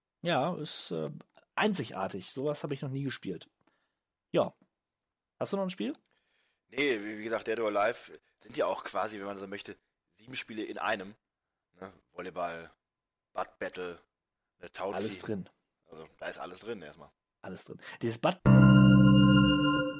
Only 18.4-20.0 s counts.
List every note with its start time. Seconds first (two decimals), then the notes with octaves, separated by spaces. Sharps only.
18.46 C2 D3 C5 F6